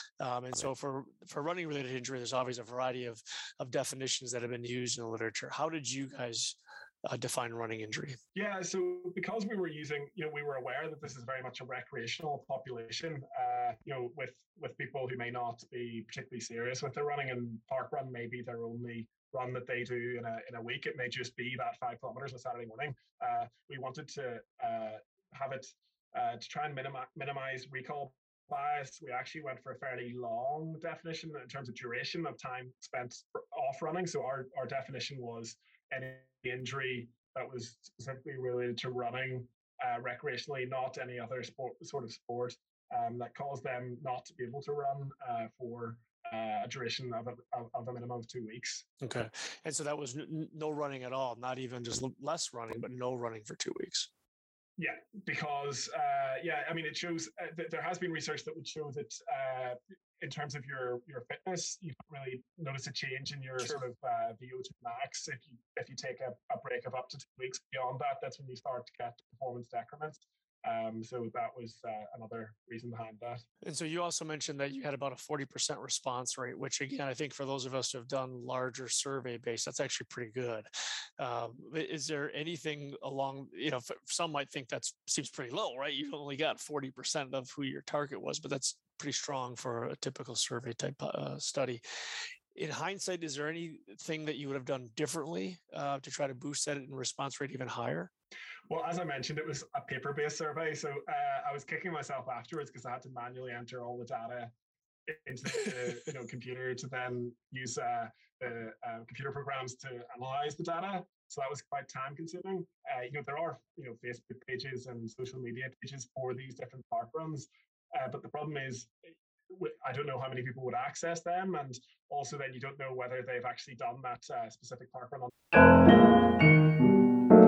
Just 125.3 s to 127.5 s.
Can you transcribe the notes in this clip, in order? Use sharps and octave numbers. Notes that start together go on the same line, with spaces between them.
F1 C5 F#6 G#6 D7 E7
A#1 F2 G#3 A#3 A#6 G7
D#3 C#7 F7
B2 G3
F#3 A3 A#3 D#4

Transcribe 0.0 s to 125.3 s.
Um, and so for for running related injury, there's always a variety of of definitions that have been used in the literature. How did you guys uh, define running injury? Yeah, so because we were using, you know, we were aware that this is very much a recreational population. Uh, you know, with with people who may not be particularly serious with their running, and park run may be their only run that they do in a in a week. It may just be that five kilometers on Saturday morning. Uh, we wanted to uh, have it uh, to try and minimi- minimize recall bias. We actually went for a fairly long definition in terms of duration of time spent off running. So our our definition was any injury that was specifically related to running uh, recreationally, not any other sport sort of sport um, that caused them not to be able to run uh, for uh, a duration of a, of a minimum of two weeks. Okay, and so that was n- no running at all, not even just less running, but no running for two weeks. Yeah, because uh, yeah, I mean, it shows uh, th- there has been research that would show that uh, in terms of your your fitness, you don't really notice a change in your sure. sort of uh, VO2 max if you if you take a, a break of up to two weeks. Beyond that, that's when you start to get performance decrements. Um, so that was uh, another reason behind that. And so you also mentioned that you had about a 40% response rate, which again, I think for those of us who have done larger survey based, that's actually pretty good. Um, is there anything along, you know, some might think that seems pretty low, right? You've only got 40% of who your target was, but that's pretty strong for a typical survey type uh, study in hindsight, is there anything that you would have done differently uh, to try to boost that in response rate even higher? Well, as I mentioned, it was a paper-based survey, so uh, I was kicking myself afterwards because I had to manually enter all the data into the you know computer to then use uh, the uh, computer programs to analyze the data. So that was quite time-consuming. Uh, you know, there are you know Facebook pages and social media pages for these different park runs, uh, but the problem is I don't know how many people would access them, and also then you don't know whether they've actually done that uh, specific park run on